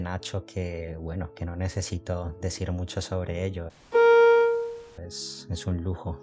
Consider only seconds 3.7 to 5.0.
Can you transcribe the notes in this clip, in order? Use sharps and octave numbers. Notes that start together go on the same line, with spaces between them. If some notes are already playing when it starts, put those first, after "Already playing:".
A#4